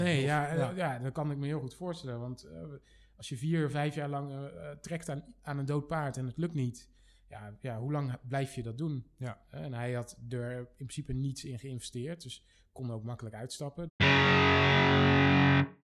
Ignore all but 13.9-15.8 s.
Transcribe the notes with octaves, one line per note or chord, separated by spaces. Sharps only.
F#2 C#3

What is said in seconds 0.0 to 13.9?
nee, ja, ja. dat kan ik me heel goed voorstellen. Want als je vier, vijf jaar lang trekt aan, aan een dood paard en het lukt niet, ja, ja, hoe lang blijf je dat doen? Ja. En hij had er in principe niets in geïnvesteerd, dus kon ook makkelijk uitstappen.